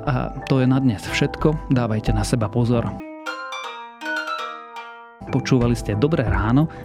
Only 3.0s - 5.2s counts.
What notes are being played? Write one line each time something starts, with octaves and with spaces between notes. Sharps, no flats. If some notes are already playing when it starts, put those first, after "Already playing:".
Already playing: D#4
C4 F6
D6
A#3 D#6
D#4 F#6
F6
E6
A#3 D#6
A#3